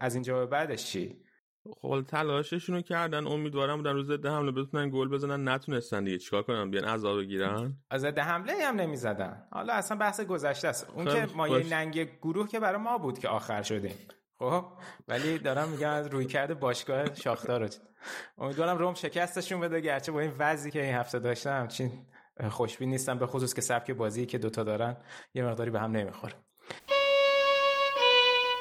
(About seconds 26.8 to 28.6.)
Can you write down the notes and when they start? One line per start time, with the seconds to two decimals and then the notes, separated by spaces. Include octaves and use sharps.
26.89 C#5
27.97 B4